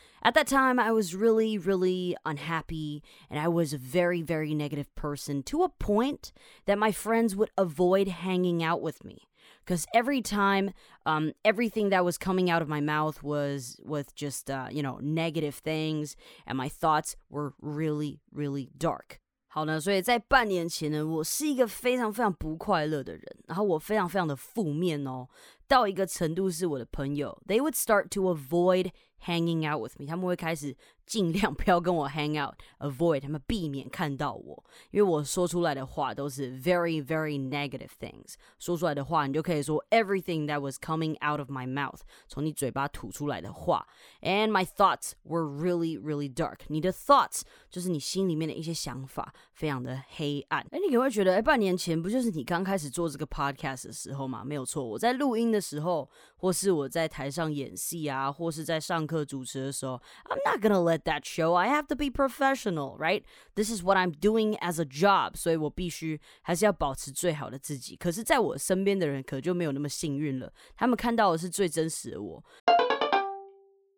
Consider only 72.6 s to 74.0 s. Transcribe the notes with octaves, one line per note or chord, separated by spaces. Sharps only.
F5
B4
C#5
D5
G4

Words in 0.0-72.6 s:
At that time, I was really, really unhappy, and I was a very, very negative person to a point that my friends would avoid hanging out with me. Because every time, um, everything that was coming out of my mouth was with just, uh, you know, negative things, and my thoughts were really, really dark. 好呢，所以在半年前呢，我是一个非常非常不快乐的人，然后我非常非常的负面哦，到一个程度是我的朋友，they would start to avoid hanging out with me，他们会开始 尽量不要跟我 hang out，avoid 他们避免看到我，因为我说出来的话都是 very very negative things，说出来的话你就可以说 everything that was coming out of my mouth，从你嘴巴吐出来的话，and my thoughts were really really dark，你的 thoughts 就是你心里面的一些想法，非常的黑暗。哎，你可能会觉得，哎，半年前不就是你刚开始做这个 podcast 的时候吗？没有错，我在录音。的时候，或是我在台上演戏啊，或是在上课主持的时候，I'm not gonna let that show. I have to be professional, right? This is what I'm doing as a job. 所以我必须还是要保持最好的自己。可是，在我身边的人可就没有那么幸运了，他们看到的是最真实的我，